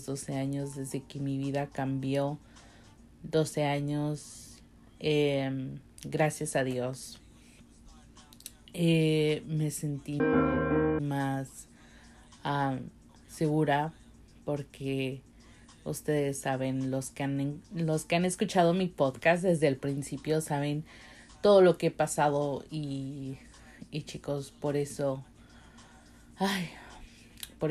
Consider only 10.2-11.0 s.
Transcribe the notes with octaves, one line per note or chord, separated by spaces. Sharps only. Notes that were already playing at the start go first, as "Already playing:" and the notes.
Already playing: D#3 C4
D#2
D#2
D#3